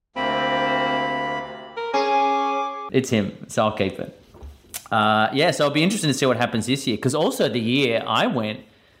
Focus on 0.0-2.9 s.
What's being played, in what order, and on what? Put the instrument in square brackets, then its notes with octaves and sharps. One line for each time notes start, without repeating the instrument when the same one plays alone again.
[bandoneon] D2 A#3 B5 [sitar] C3 [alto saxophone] C4
[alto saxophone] A#4
[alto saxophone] C#4 [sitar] G#4 [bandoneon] D6